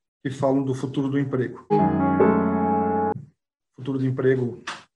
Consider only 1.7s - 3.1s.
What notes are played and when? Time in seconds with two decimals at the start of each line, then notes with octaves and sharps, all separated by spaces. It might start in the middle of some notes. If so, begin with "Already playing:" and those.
Already playing: D#3 G#3 G#4
1.79 F#2
2.00 C#4
2.20 G#3 A3 A4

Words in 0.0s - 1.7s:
que falam do futuro do emprego.